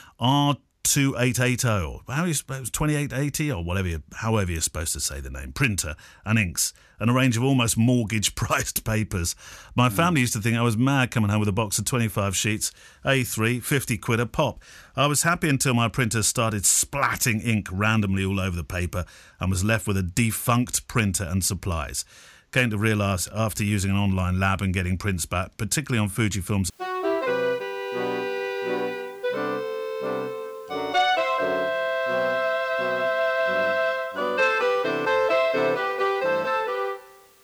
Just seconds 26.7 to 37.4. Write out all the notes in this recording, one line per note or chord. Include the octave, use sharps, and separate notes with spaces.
F#4
E4 G4
C5
C3 F#3 C4 G4 B4
G4 B4
B2 F#3 B3 D4
B2 F#3 B3 D4
B4
C3 G3 B3 D4 A4 C5
C3 G3 B3 D4
F#2 D3 F#3 D5 F#5
D5 F#5
C5 E5
F#2 D3 F#3 C5 E5
B2 F#3 C4
B2 F#3 C4
G2 F#3 B3
G2 F#3 B3 B4 D5
A4 C5
G4 B4
C3 E3 B3 D4 A4 C5
A4 C5
C5 E5
C3 E3 B3 D4 A4 C5
G4 B4
G4 B4
G2 E3 A3 A4 C5
A4 C5
G4 B4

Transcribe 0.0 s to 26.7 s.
R. 2880 or how you suppose 2880 or whatever you, however you're supposed to say the name. Printer and inks and a range of almost mortgage priced papers. My hmm. family used to think i was mad coming home with a box of 25 sheets. A3 50 quid a pop. I was happy until my printer started splatting ink randomly all over the paper and was left with a defunct printer and supplies came to realise after using an online lab and getting prints back, particularly on Fujifilm's